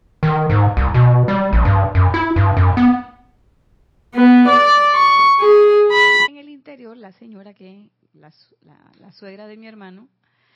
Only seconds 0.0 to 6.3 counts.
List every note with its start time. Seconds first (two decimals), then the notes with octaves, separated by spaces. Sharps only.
0.23 D#3
0.50 G#2
0.77 C2
0.94 B2
1.28 G3
1.53 A#1
1.65 G2
1.95 F#2
2.14 E4
2.36 G2
2.57 F#2
2.77 B3
4.14 B3
4.47 D5
4.94 C#6
5.40 G#4
5.92 B5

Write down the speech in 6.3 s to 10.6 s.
en el interior, la señora que, la, la suegra de mi hermano,